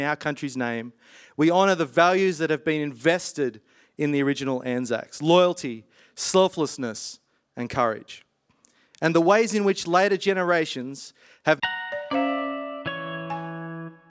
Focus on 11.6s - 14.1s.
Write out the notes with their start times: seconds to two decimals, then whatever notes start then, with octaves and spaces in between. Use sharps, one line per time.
11.63 F#5 A#5
11.92 D5
12.11 C#4 C5 D5 E5 F5
12.86 E3 C#5 C#6
13.30 G#5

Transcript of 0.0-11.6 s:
our country's name. We honour the values that have been invested in the original Anzacs loyalty, selflessness, and courage. And the ways in which later generations have